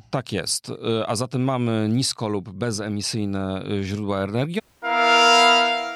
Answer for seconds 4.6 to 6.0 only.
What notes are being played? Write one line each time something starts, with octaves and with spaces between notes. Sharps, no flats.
B3 E4 A#4 F5